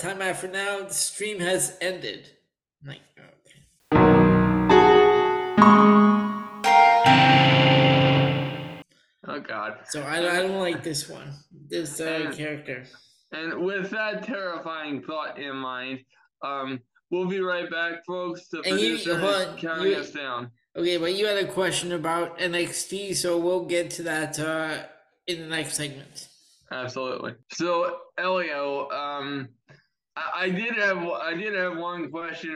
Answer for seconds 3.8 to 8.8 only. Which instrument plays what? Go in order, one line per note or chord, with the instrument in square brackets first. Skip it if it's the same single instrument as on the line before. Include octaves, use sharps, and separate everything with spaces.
[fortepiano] B1 D#3
F#4 G#4 A5
G#3 C#6
[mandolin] F4 A#4 G5
[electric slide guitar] C#3 E3 D4 [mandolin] C4 E5 A5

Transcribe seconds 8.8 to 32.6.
God! So I, I don't like this one. This uh, and, character. And with that terrifying thought in mind, um, we'll be right back, folks. To finish the producer is counting you, us down. Okay, but you had a question about NXT, so we'll get to that uh, in the next segment. Absolutely. So, Elio, um, I, I did have I did have one question